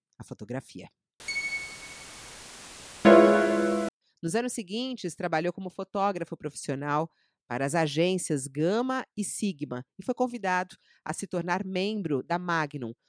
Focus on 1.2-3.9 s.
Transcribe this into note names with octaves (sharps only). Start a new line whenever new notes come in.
C#7
G#3 E4 F4 B4 C#5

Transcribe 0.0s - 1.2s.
a fotografia.